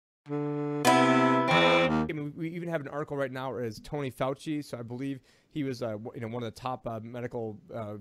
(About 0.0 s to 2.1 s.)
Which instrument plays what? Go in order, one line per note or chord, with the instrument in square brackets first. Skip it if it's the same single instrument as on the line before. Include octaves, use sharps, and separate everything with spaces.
[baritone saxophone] D3
[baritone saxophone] C3 [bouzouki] B3 E4
[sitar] E2 C4
[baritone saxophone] D#2